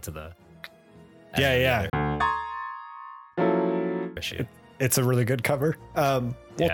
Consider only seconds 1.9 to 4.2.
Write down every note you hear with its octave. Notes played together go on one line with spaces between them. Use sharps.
D2
A#5 C6 C#6 D#6 G#6 A6
F3 F#3 A#3 C#4 E4 A4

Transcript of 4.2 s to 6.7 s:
issue. It- it's a really good cover. Um, we'll Yeah.